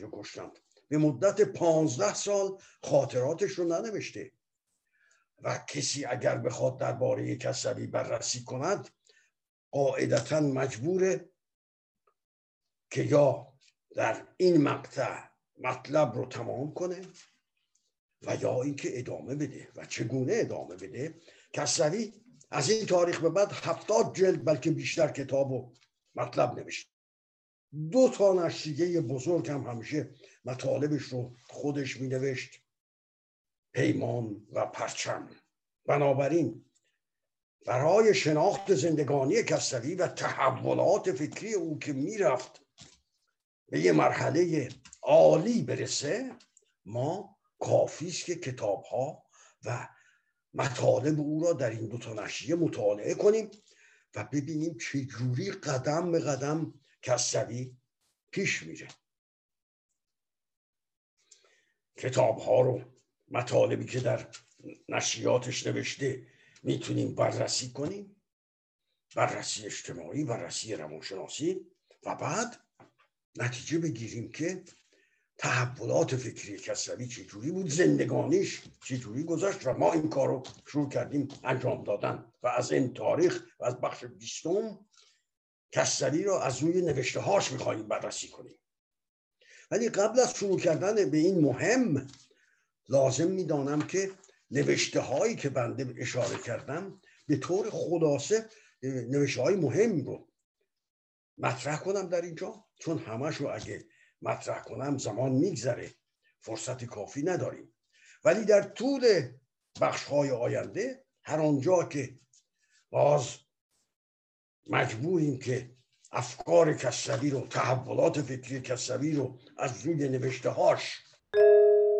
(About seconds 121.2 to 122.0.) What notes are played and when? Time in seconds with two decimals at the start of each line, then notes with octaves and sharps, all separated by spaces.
121.34 G#4
121.37 D#5
121.40 E5